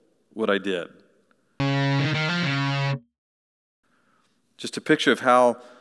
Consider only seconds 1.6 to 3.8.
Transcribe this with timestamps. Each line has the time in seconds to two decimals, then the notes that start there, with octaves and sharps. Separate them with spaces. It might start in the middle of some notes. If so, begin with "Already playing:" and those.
Already playing: C#3
1.99 D#3
2.14 D#3
2.29 F3
2.42 C#3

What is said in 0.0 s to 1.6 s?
what I did.